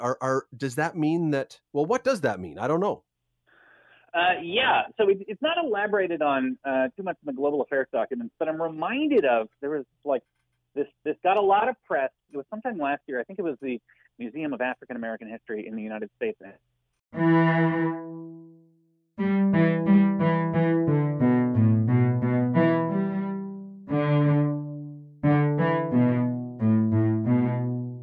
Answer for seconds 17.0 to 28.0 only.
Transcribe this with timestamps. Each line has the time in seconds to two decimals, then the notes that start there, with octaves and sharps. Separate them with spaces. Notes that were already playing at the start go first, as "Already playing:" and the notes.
17.16 E3
19.19 G3
19.53 E3
19.86 G3
20.20 E3
20.53 E3
20.87 D3
21.21 B2
21.55 A2
21.88 B2
22.22 B2
22.55 E3
22.89 G3
23.90 D3
25.24 D3
25.58 E3
25.92 B2
26.59 A2
26.93 A2
27.26 B2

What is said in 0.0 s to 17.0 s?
Are, are does that mean that? Well, what does that mean? I don't know. Uh, yeah, so it, it's not elaborated on uh, too much in the global affairs documents, but I'm reminded of there was like this. This got a lot of press. It was sometime last year. I think it was the Museum of African American History in the United States.